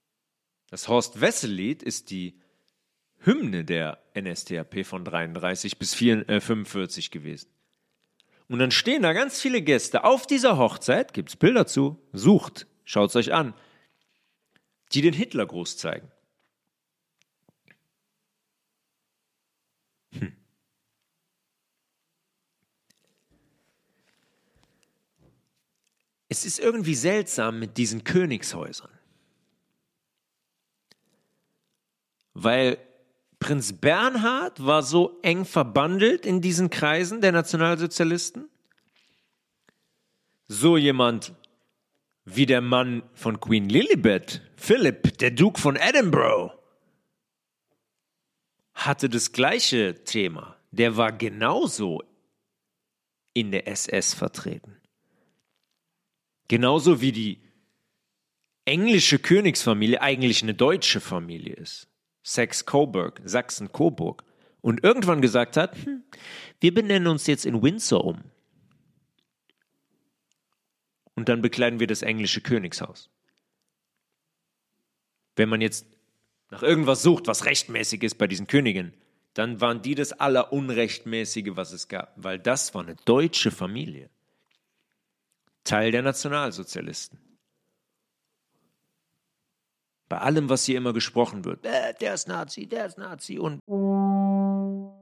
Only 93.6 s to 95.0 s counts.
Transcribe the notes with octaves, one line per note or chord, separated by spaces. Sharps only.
G3